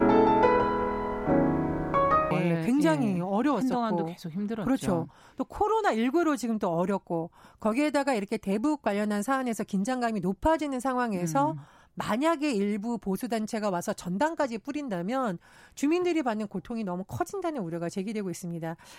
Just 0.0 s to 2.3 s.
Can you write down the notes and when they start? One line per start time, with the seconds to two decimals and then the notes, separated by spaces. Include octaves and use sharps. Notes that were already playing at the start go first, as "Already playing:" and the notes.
Already playing: B1 B2 G#3 C#4 E4
0.09 A4 A5
0.26 A4 A5
0.43 B4 B5
0.60 B4 B5
1.26 E2 D#3 F#3 C#4 E4
1.94 C#5 C#6
2.11 D#5 D#6